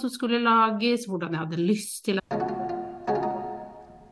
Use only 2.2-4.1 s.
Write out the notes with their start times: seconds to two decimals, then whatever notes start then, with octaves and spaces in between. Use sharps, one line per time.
2.31 C#3 G#3 C#4 F4
2.40 F#4
2.49 F4
2.69 F4
3.08 C#3 G#3 C#4 F#4
3.15 F4
3.23 D#4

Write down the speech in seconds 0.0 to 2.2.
som skulle lages, hvordan jeg hadde lyst til